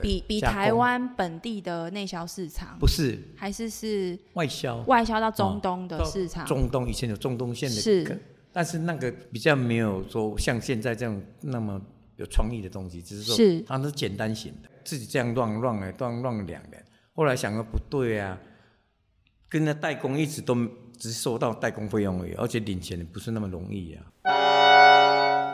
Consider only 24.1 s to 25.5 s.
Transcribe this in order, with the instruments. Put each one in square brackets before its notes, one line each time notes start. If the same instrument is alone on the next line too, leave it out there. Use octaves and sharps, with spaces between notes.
[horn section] C#3 G3 F#5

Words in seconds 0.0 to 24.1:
比比台湾本地的内销市场不是，还是是外销，外销到中东的市场。中东以前有中东线的，是，但是那个比较没有说像现在这样那么有创意的东西，只是说是它是简单型的，自己这样乱乱来，乱乱两年。后来想说不对啊，跟那代工一直都只收到代工费用而已，而且领钱也不是那么容易啊。